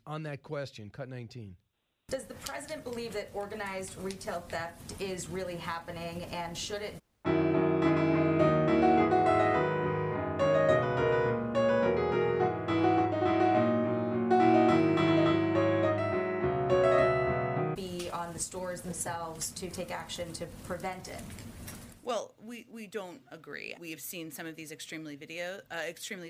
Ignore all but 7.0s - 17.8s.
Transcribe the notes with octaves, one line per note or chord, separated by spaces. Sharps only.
F#2 D#3 F#3 E4
F#2 D#3 F#3
F#2 D#3 G#3 E4
E4
F#2 D#3 G#3
D#2 D#3 F#3 D#4
D#2 D#3 F#3 E4
F#4
G#2 E3 G#3 G#4
F#4
G#2 E3 G#3 E5
D#5
G#2 D#3 F#3 B4
G#2 D#3 F#3
F#2 D#3 G#3
F#2 D#3 G#3 C#5
D#5
C#2 B2 G#3 D#5
B4
C#2 B2 G#3 A#4
B4
A#2 G#3
A#2 G#3 C#5
B4
E2 B2 F#3 A#4
G#4
E2 B2 F#3 A#4
G#2 E3 G#3 F#4
G#2 E3 G#3 E4
F#4
G#2 F#3 F#4
D#4
F#4
G#2 F#3 E4
F#4
A#2 F#3 D#4
A#2 F#3
A#2 F#3
F#4
A#2 F#3 E4
D#4
G#2 D#3 F#3 E4
G#2 D#3 F#3 E4
E4
D#4
G#2 F#3 E4
G#2 F#3 C#5
G#2 F#3 D#5
E5
G#2 F#3
C#2 B2 F#3
C#2 B2 F#3 C#5
E5
D#5
C#2 B2 F#3 E5
C#2 B2 F#3
D#3 F#3